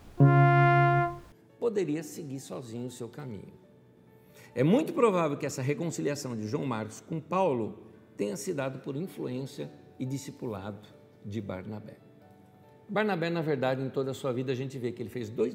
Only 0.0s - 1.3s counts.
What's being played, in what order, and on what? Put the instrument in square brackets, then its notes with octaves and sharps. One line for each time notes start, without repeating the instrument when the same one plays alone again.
[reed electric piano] C#3 [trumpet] F4